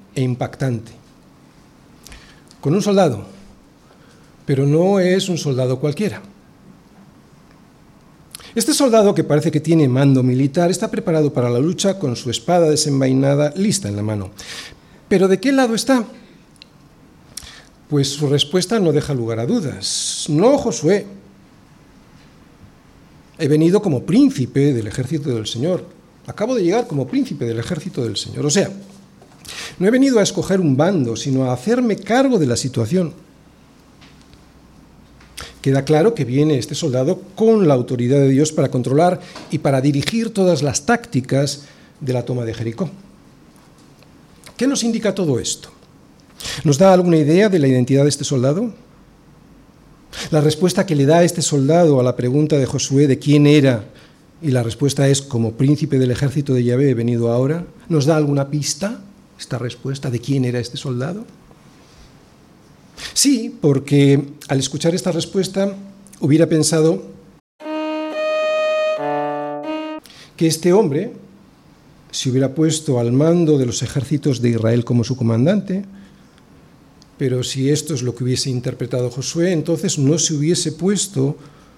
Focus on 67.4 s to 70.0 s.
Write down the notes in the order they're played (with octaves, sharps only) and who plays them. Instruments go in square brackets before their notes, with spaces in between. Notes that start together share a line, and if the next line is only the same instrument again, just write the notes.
[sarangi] D#4
D#5
D3
D#4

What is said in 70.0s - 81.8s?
que este hombre se hubiera puesto al mando de los ejércitos de Israel como su comandante, pero si esto es lo que hubiese interpretado Josué, entonces no se hubiese puesto